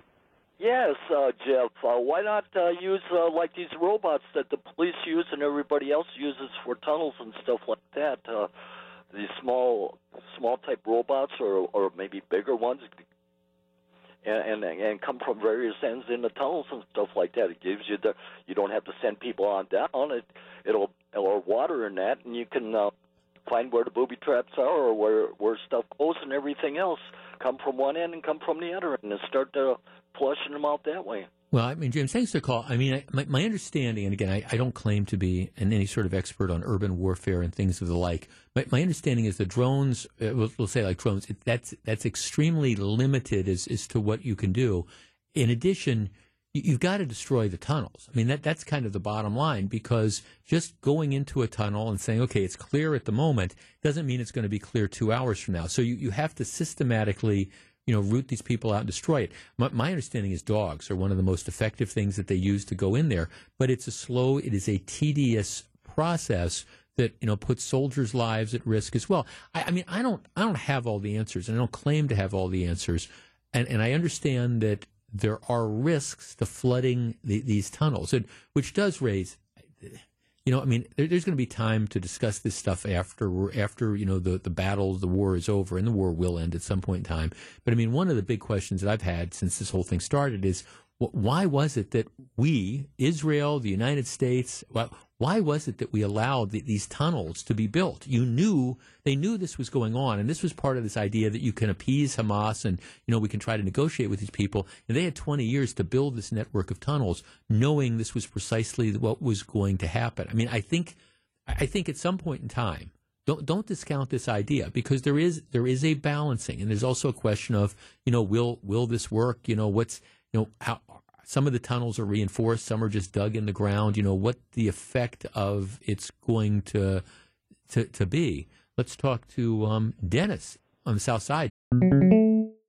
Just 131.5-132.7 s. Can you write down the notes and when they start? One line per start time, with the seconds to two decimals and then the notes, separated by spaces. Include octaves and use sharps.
131.72 B2
131.82 F#3
131.92 C#3
132.01 F#3
132.11 A3